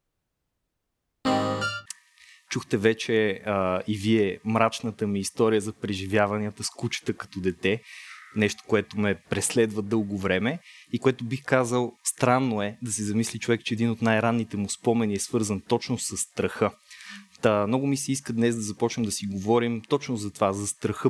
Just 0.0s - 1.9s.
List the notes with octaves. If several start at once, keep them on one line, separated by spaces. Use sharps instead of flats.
G#2 D#3 G3 C4
D5 F6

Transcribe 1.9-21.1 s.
Чухте вече а, и вие мрачната ми история за преживяванията с кучета като дете нещо, което ме преследва дълго време и което бих казал странно е да си замисли човек, че един от най-ранните му спомени е свързан точно с страха. Та, много ми се иска днес да започнем да си говорим точно за това, за страха,